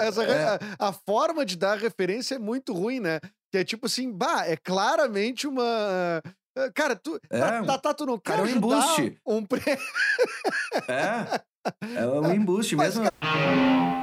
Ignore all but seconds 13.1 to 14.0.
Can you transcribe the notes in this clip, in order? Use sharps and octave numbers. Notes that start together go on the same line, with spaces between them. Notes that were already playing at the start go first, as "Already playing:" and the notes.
D#3
C#3
F2